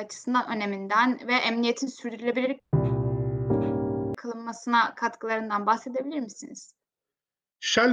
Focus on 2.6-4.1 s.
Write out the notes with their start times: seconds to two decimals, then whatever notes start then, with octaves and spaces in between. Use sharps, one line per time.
2.73 C2 A#2 G3
3.50 G#2 G3 A#3 C#4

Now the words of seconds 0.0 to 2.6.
açısından öneminden ve emniyetin sürdürülebilir